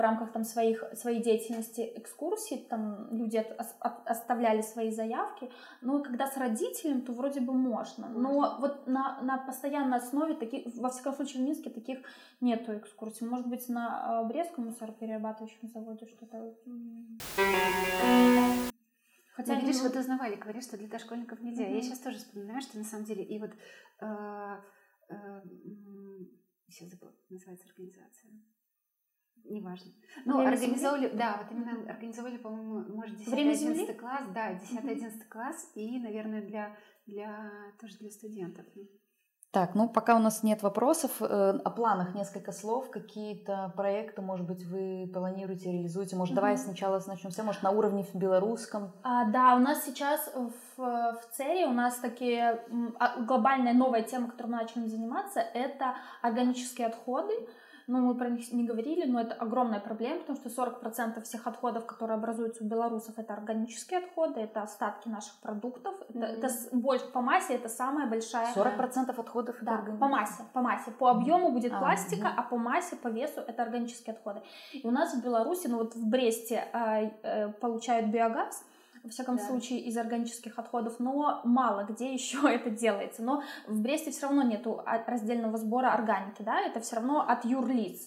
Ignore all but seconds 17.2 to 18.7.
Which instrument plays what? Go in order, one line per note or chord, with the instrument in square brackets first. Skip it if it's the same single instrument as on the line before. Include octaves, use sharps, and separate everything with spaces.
[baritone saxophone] G3
F#3
F#3
F#3
[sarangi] B3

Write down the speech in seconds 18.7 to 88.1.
Хотя, ну, видишь, вот узнавали, говорят, что для дошкольников нельзя. Mm-hmm. Я сейчас тоже вспоминаю, что на самом деле и вот э, э, сейчас забыла, называется организация. Неважно. Ну, Время организовали, земли? да, вот именно организовали, по-моему, может, 10-11 класс, да, 10-11 класс, и, наверное, для, для, тоже для студентов. Так, ну пока у нас нет вопросов, э, о планах несколько слов, какие-то проекты, может быть, вы планируете, реализуете. Может, mm-hmm. давай сначала начнем с может, на уровне в белорусском. А, да, у нас сейчас в, в ЦЕРе у нас такие а, глобальная новая тема, которой мы начали заниматься, это органические отходы ну, мы про них не говорили, но это огромная проблема, потому что 40% всех отходов, которые образуются у белорусов, это органические отходы, это остатки наших продуктов. Mm-hmm. Это, это больше по массе это самая большая... 40% отходов да, это по массе, по массе. По объему будет а, пластика, mm-hmm. а по массе, по весу это органические отходы. И у нас в Беларуси, ну вот в Бресте э, э, получают биогаз, во всяком да. случае, из органических отходов, но мало где еще это делается. Но в Бресте все равно нету раздельного сбора органики, да, это все равно от юрлиц,